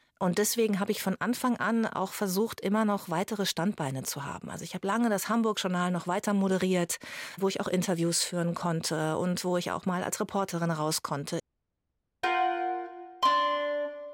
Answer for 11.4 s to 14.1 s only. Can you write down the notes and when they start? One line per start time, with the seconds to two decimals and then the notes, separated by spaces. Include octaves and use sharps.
12.23 F4 A#4 F#5 G6
13.23 D4 C6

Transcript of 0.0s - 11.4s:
Und deswegen habe ich von Anfang an auch versucht, immer noch weitere Standbeine zu haben. Also ich habe lange das Hamburg-Journal noch weiter moderiert, wo ich auch Interviews führen konnte und wo ich auch mal als Reporterin raus konnte.